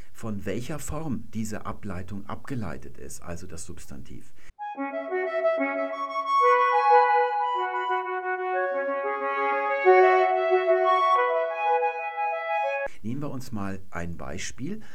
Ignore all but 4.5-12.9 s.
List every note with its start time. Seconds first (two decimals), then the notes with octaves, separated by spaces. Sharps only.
4.59 G#5
4.76 C#4
4.92 E5
5.09 F#4
5.25 E5
5.42 E5
5.58 C#4
5.75 E5
5.91 C#6
6.08 C#6
6.23 C#6
6.40 B4
6.57 C#6
6.72 G#5
6.89 B4
7.05 G#5
7.21 B5
7.38 B5
7.54 F#4
7.71 B5
7.87 F#4
8.04 F#4
8.21 F#4
8.36 F#4
8.54 C#5
8.70 C#4
8.85 C#4
9.03 G#4
9.19 C#4
9.35 G#4
9.52 C#5
9.68 C#5
9.85 F#4
10.01 E5
10.17 E5
10.33 E5
10.50 F#4
10.66 F#4
10.83 C#6
10.99 E5
11.15 B4
11.32 E5
11.48 G#5
11.64 B4
11.80 G#5
11.97 E5
12.14 G#5
12.30 E5
12.46 G#5
12.63 C#5